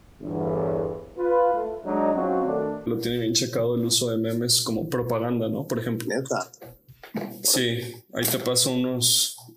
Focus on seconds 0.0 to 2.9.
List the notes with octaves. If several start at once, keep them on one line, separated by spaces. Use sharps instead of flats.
G1 E2
F4 B4
A3
F#3 G#3 D4 D#4
F#3 C4 C#4 F4 F#4
D#3 A3 D4